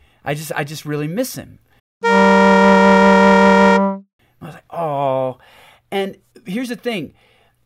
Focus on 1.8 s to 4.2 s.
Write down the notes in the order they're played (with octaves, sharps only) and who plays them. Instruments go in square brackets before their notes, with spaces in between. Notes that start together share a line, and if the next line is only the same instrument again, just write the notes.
[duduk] G3 [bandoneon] A#4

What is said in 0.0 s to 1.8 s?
I just I just really miss him.